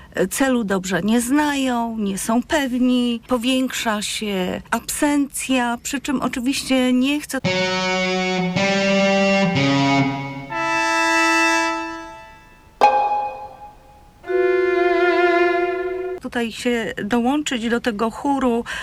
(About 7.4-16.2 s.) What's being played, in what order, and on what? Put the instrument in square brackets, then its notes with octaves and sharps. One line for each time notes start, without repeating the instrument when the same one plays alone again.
[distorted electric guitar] F#3
G3
C#3
[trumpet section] E4 A5
[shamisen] C5 G#5
[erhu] F4 [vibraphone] F#4 B4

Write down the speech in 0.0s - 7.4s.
celu dobrze nie znają, nie są pewni, powiększa się absencja, przy czym oczywiście nie chcę